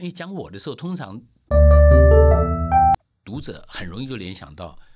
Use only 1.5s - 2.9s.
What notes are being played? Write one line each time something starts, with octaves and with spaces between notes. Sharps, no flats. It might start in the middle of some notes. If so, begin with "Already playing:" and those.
D2 D5
D5
C3 D5
A4
E2 E5
G5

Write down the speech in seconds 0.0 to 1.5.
因为讲我的时候，通常